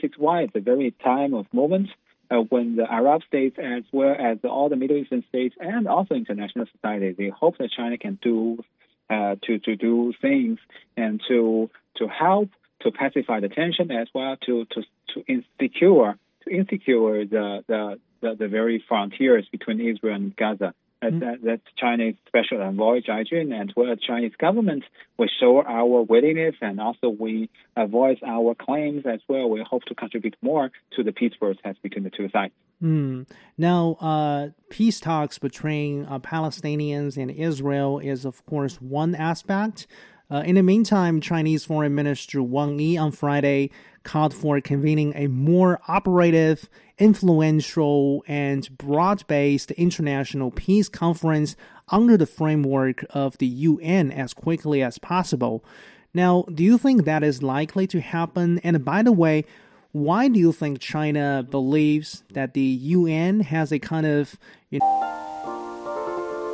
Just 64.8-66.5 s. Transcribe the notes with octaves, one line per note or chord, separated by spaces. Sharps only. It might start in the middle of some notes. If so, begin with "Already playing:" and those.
Already playing: A#3 D#4 C5 D#5 G5 A#5
F5 A5
A#3 D4 F4
A#4 D5
A4 C5
F4 A4
F4 A4
A3 D4 F4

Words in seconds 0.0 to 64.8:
is why it's a very time of moment uh, when the Arab states, as well as all the Middle Eastern states and also international society, they hope that China can do uh, to to do things and to to help to pacify the tension as well to to to insecure to insecure the the, the, the very frontiers between Israel and Gaza. Mm-hmm. That, that Chinese special envoy Zhai Jun and well, Chinese government will show our willingness and also we voice our claims as well. We hope to contribute more to the peace process between the two sides. Mm. Now, uh, peace talks between uh, Palestinians and Israel is, of course, one aspect. Uh, in the meantime, Chinese Foreign Minister Wang Yi on Friday called for convening a more operative, influential, and broad based international peace conference under the framework of the UN as quickly as possible. Now, do you think that is likely to happen? And by the way, why do you think China believes that the UN has a kind of, you